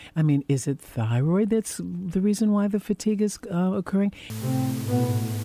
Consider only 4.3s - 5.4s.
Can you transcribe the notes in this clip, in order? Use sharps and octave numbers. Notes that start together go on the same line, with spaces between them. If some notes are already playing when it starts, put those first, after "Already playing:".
Already playing: A2
C3 C4
B2 B3